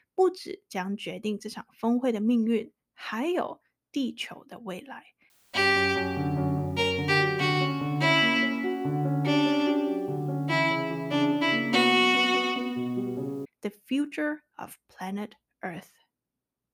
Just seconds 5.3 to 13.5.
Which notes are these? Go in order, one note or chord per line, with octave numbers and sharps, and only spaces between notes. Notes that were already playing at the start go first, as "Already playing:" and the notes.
F#2 G4
F#2
F#2
D3
F#2
F#2
C#4 A#4
D3
G4
F#3
D3 F#4
C#4
D3
C#4 E4
A#3
C#4
F#4
D3
C#4
D4 G4
C#4
G4
F#3
D3
C#4
E3 E4
C#3
E3
C#3 D4
C#3
E4
A#3
B3 F#4
F#3
B3
B3
B3
B2
G3
C#3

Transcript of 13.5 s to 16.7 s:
The future of planet Earth。